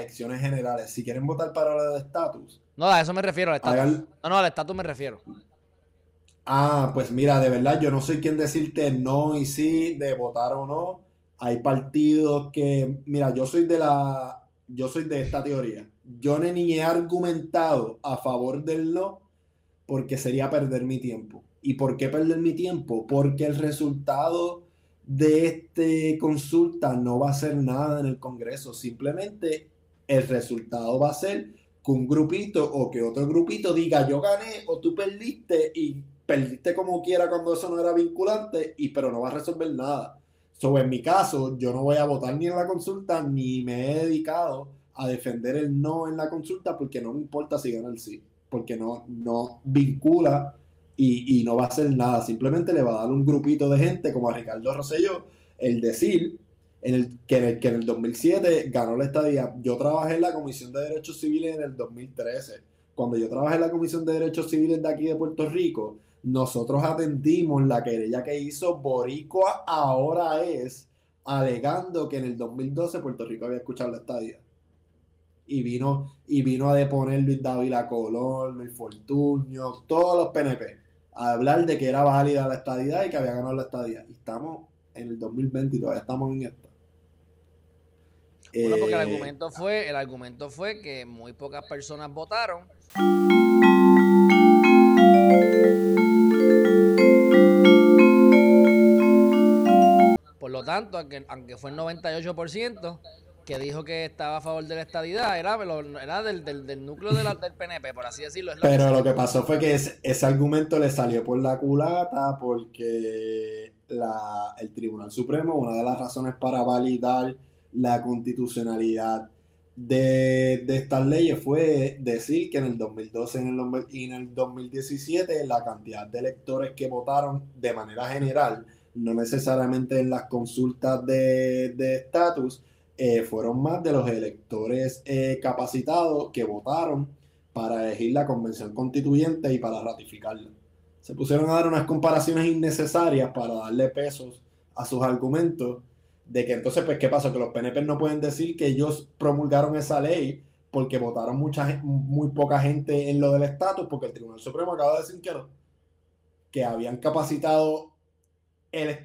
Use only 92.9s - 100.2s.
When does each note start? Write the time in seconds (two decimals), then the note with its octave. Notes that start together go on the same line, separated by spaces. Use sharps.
92.95 G3 D4 F4 G5
93.30 A3 C4 F4
93.62 G3 C4 F4 A5
93.97 G3 F4
94.30 A3 D4 F4 G5
94.64 A3 C4 F4
94.97 G3 F4 F5
95.14 D5
95.30 A3 F4 C5
95.42 A4
95.53 A4
95.64 G3 F4
95.97 A3 F4
96.31 A3 D4 F4 A4
96.40 C5
96.50 A4
96.65 G3 F4
96.98 A3 C4 F4 C5
97.31 G3 D4 F4
97.64 A3 D4 F4
97.99 A3 C4 F4
98.32 A3 F4 D5
98.65 A3 F4
98.98 A3 C4 F4
99.32 A3 D4 F4
99.65 G3 C4 F4 F5
99.82 F5
99.99 A3 F4 G5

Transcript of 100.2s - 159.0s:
por lo tanto, aunque, aunque fue el 98% que dijo que estaba a favor de la estadidad, era, era del, del, núcleo del PNP, por así decirlo. Pero lo que pasó fue que ese, ese, argumento le salió por la culata porque la, el Tribunal Supremo, una de las razones para validar la constitucionalidad de, estas leyes fue decir que en el 2012 en el, y en el 2017 la cantidad de electores que votaron de manera general, no necesariamente en las consultas de estatus, eh, fueron más de los electores eh, capacitados que votaron para elegir la convención constituyente y para ratificarla. Se pusieron a dar unas comparaciones innecesarias para darle pesos a sus argumentos de que entonces, pues, ¿qué pasó? Que los PNP no pueden decir que ellos promulgaron esa ley porque votaron mucha, muy poca gente en lo del estatus, porque el Tribunal Supremo acaba de decir que habían capacitado